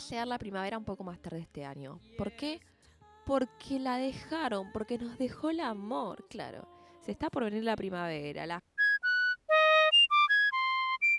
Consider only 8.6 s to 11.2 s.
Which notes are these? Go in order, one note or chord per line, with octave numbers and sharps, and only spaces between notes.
G#6
F#6
D#5
F7
D6
G#6
C6
D7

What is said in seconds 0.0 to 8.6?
a llegar la primavera un poco más tarde este año? ¿Por qué? Porque la dejaron, porque nos dejó el amor, claro. Se está por venir la primavera, la